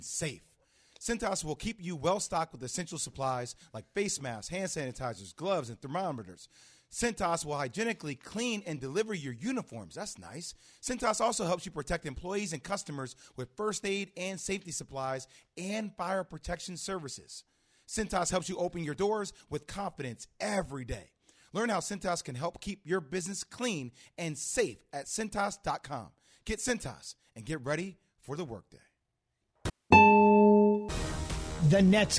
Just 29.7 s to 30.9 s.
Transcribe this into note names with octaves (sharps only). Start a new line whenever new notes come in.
G#3 A5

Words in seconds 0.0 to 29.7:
safe. Cintas will keep you well stocked with essential supplies like face masks, hand sanitizers, gloves, and thermometers. Cintas will hygienically clean and deliver your uniforms. That's nice. Cintas also helps you protect employees and customers with first aid and safety supplies and fire protection services. Cintas helps you open your doors with confidence every day. Learn how Cintas can help keep your business clean and safe at Cintas.com. Get Cintas and get ready for the workday.